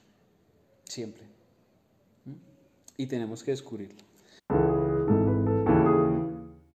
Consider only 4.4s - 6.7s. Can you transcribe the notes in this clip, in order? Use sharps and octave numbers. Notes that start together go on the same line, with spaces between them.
C#2 C#3 E3 A4
G#4
G#4
G#1 G#2 E3 A4
B4
A4
D#2 C#3 E3 A4
G#4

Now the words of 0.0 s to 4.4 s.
Siempre. Y tenemos que descubrirlo.